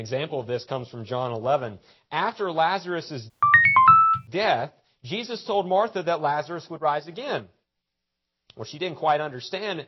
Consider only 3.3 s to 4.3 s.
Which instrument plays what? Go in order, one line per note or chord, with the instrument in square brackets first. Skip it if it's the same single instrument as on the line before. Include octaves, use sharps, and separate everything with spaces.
[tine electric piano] D6
A#6
C#7
C6
E6